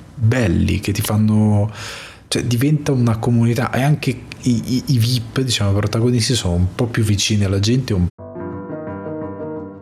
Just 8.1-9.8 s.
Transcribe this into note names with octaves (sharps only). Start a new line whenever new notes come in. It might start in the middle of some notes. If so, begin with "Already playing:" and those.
G1
G2 F3
G2
D#3 A#3 D#4
G2
D#3 A#3 D#4
G2
D#3 A#3 D#4
G2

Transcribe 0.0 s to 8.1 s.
belli che ti fanno cioè diventa una comunità. E anche i, i, i VIP diciamo protagonisti sono un po' più vicini alla gente e un